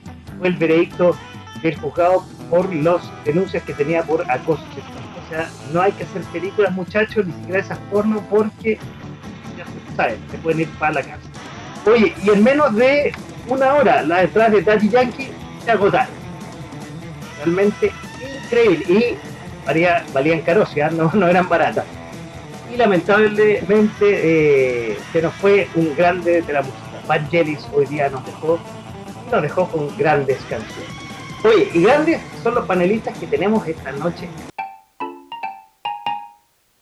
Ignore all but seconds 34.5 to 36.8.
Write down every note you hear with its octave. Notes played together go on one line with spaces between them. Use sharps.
G5 A5
C#4 F4 A4 A5 B5
A#5
G5 A5
G#5 A#5
G#5 A#5